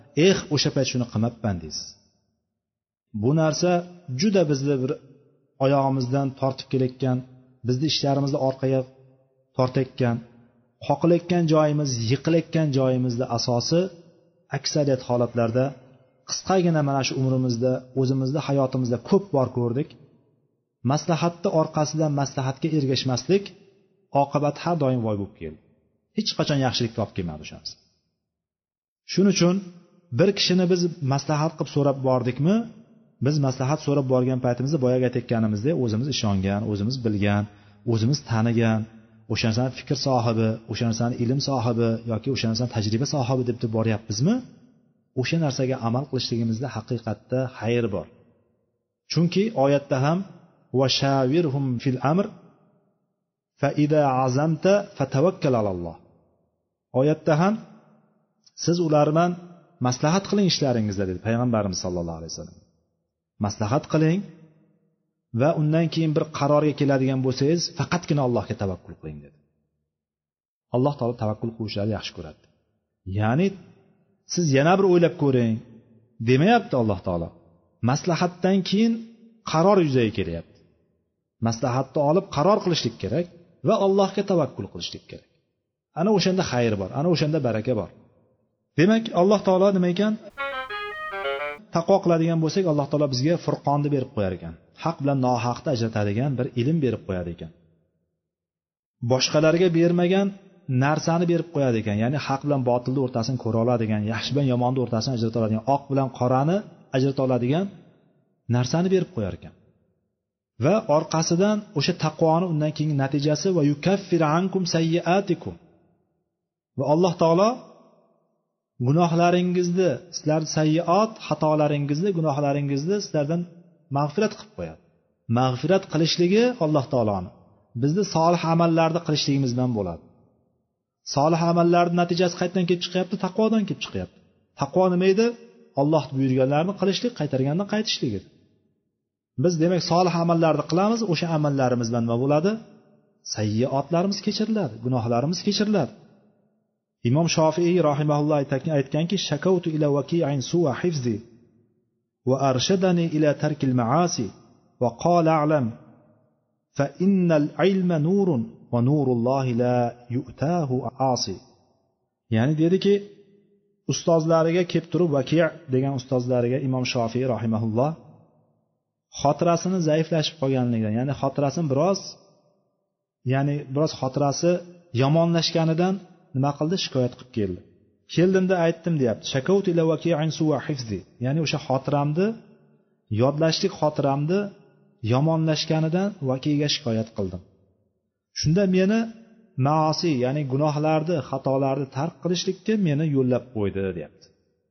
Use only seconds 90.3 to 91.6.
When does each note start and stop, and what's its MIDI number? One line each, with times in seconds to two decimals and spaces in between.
90.38 90.49 61
90.52 90.63 60
90.70 90.92 68
90.92 91.10 75
91.12 91.24 55
91.24 91.36 49
91.38 91.51 50